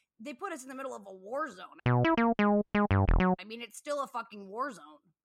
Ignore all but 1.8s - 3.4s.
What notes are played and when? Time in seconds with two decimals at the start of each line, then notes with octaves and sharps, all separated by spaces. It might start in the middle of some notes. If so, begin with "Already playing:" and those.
1.86 B2
2.04 E4
2.17 A#3
2.39 G#3
2.75 G#3
2.91 G2
3.08 E1
3.20 F#3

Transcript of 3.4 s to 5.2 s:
I mean, it's still a fucking war zone.